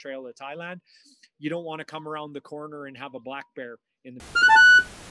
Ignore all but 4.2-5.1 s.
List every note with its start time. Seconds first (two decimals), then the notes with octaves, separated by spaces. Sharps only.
4.35 F6
4.42 F#6
4.49 A5
4.56 F#6